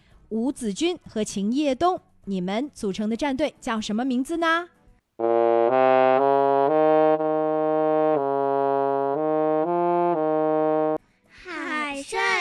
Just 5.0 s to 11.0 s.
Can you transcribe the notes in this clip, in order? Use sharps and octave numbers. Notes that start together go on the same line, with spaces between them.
A#2
C3
C#3
D#3
D#3
C#3
D#3
F3
D#3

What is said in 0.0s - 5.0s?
吴子君和秦叶东，你们组成的战队叫什么名字呢？